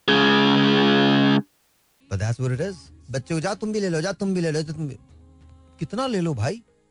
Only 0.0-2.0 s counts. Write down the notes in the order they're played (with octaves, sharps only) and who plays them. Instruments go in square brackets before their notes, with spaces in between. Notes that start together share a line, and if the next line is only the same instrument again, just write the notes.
[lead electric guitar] C#3 G#3